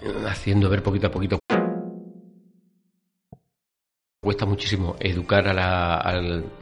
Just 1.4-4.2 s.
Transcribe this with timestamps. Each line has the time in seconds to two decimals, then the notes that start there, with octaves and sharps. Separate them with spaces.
1.50 F3 F#3 G#3 A#3 B3 F4